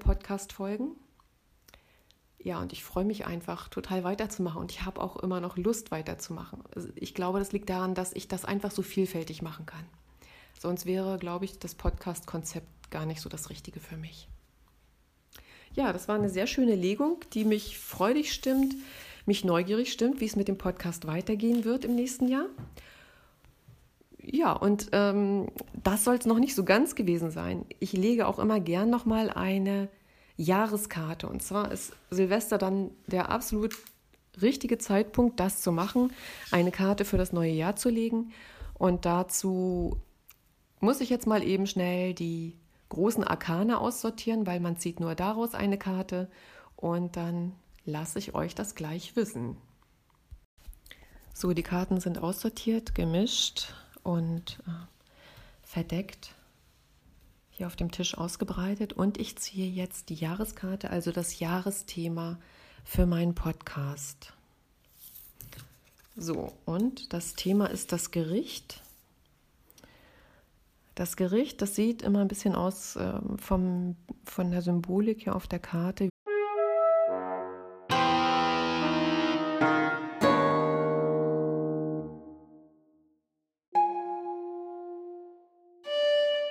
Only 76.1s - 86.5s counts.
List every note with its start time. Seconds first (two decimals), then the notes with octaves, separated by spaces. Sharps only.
76.28 G#4
76.57 E5
77.08 F#2
77.91 E3 B3 C5 G5
78.81 D#4
79.61 D#3 F4
80.21 D#2 D#3 B3 D4 C#5
83.75 F4 G#5
85.86 D5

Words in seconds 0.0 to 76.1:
Podcast-Folgen ja, und ich freue mich einfach total weiterzumachen und ich habe auch immer noch Lust weiterzumachen. Also ich glaube, das liegt daran, dass ich das einfach so vielfältig machen kann. Sonst wäre, glaube ich, das Podcast-Konzept gar nicht so das Richtige für mich. Ja, das war eine sehr schöne Legung, die mich freudig stimmt, mich neugierig stimmt, wie es mit dem Podcast weitergehen wird im nächsten Jahr. Ja, und ähm, das soll es noch nicht so ganz gewesen sein. Ich lege auch immer gern nochmal eine Jahreskarte. Und zwar ist Silvester dann der absolut richtige Zeitpunkt, das zu machen, eine Karte für das neue Jahr zu legen. Und dazu muss ich jetzt mal eben schnell die großen Arkane aussortieren, weil man zieht nur daraus eine Karte und dann lasse ich euch das gleich wissen. So, die Karten sind aussortiert, gemischt und äh, verdeckt hier auf dem Tisch ausgebreitet und ich ziehe jetzt die Jahreskarte, also das Jahresthema für meinen Podcast. So, und das Thema ist das Gericht. Das Gericht, das sieht immer ein bisschen aus äh, vom, von der Symbolik hier auf der Karte